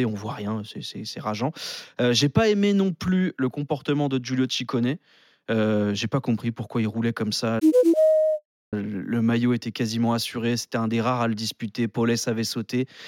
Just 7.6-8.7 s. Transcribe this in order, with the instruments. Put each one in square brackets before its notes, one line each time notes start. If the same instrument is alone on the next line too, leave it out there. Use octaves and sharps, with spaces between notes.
[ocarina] D#4
B4
E4
D#5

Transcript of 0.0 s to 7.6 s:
On voit rien. C'est- rageant. Euh, J'ai pas aimé non plus le comportement de Giulio Ciccone. J'ai pas compris pourquoi il roulait comme ça.